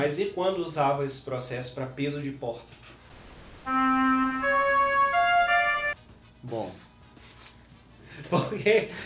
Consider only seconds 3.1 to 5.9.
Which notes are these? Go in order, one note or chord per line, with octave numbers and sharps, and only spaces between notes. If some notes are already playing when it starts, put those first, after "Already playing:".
C4
C#5
F5
D5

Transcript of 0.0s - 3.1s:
Mas e quando usava esse processo para peso de porta?